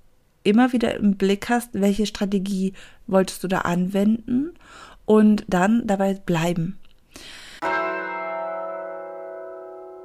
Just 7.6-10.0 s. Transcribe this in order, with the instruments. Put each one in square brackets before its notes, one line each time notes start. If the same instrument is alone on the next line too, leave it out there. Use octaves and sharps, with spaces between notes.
[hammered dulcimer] E3 F#3 C5 E5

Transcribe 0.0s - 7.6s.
immer wieder im Blick hast, welche Strategie wolltest du da anwenden und dann dabei bleiben.